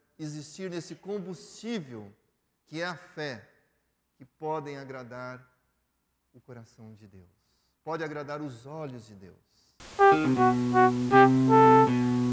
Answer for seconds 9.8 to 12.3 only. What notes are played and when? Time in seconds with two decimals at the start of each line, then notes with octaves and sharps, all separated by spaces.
10.00 G4
10.12 D#3
10.24 C3
10.37 B2 F#4
10.75 F#4
11.12 C3 G4
11.50 A4
11.87 B2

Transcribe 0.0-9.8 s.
existir nesse combustível que é a fé, que podem agradar o coração de Deus, pode agradar os olhos de Deus,